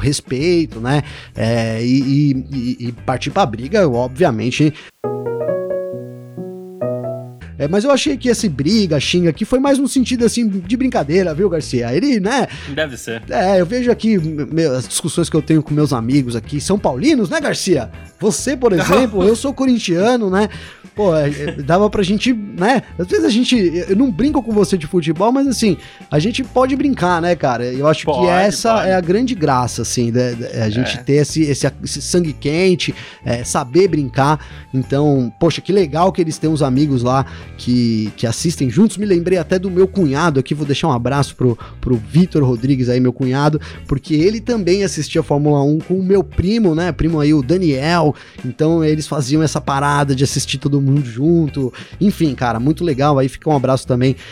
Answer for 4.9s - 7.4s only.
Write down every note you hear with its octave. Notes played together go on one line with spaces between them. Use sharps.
B2 G#4
A#4
D#5
F#3 C#5
C#5
B2
F#3
B2 D#5
E5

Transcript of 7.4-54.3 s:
É, mas eu achei que esse briga, xinga aqui, foi mais no sentido assim de brincadeira, viu, Garcia? Ele, né? Deve ser. É, eu vejo aqui meu, as discussões que eu tenho com meus amigos aqui, são paulinos, né, Garcia? Você, por exemplo, eu sou corintiano, né? Pô, é, é, dava pra gente, né? Às vezes a gente. Eu não brinco com você de futebol, mas assim, a gente pode brincar, né, cara? Eu acho pode, que essa pode. é a grande graça, assim, da, a gente é. ter esse, esse, esse, sangue quente, é, saber brincar. Então, poxa, que legal que eles têm uns amigos lá que, que assistem juntos. Me lembrei até do meu cunhado aqui, vou deixar um abraço pro, pro Vitor Rodrigues aí, meu cunhado, porque ele também assistia Fórmula 1 com o meu primo, né? Primo aí, o Daniel. Então, eles faziam essa parada de assistir todo mundo mundo junto. Enfim, cara, muito legal. Aí fica um abraço também,